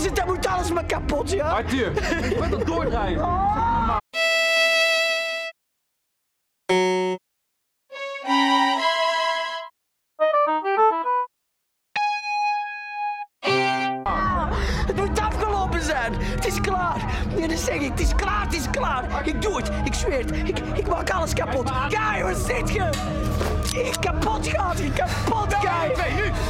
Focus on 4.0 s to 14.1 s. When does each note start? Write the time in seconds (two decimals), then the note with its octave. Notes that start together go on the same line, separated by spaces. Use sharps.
4.16 E5
6.70 F#3
7.94 C#5
8.26 C#4 G5 A#5 B5
8.78 E5 B5 C6 G#6
10.21 D#5
10.33 D5
10.47 D#4
10.64 G4
10.77 A4
10.92 E4
11.04 B4
11.97 G#5
13.44 C3 G4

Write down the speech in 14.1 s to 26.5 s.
Het moet afgelopen zijn. Het is klaar. Nee, dat zeg ik. Het is klaar, het is klaar. Ik doe het. Ik zweer het. Ik, ik maak alles kapot. Kai, waar zit je? Ik kapot gaat. Ik kapot, Kai. Nu!